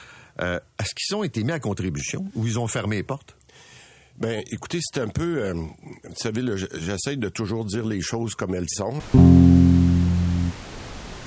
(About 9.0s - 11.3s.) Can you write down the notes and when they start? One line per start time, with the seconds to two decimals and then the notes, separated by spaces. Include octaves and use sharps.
9.14 F2 C3